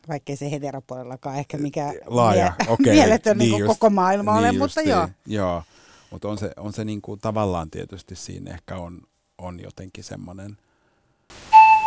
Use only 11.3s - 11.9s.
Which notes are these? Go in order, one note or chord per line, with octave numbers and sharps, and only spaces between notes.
A5